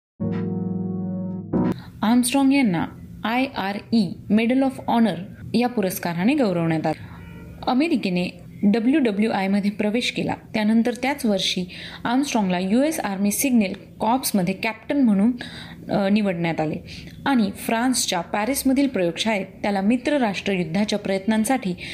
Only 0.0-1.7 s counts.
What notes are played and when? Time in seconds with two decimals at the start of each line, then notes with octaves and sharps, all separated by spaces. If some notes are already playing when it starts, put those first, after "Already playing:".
0.20 G#2 E3 F#3 A#3
1.52 A#2 E3 F#3 B3 D#4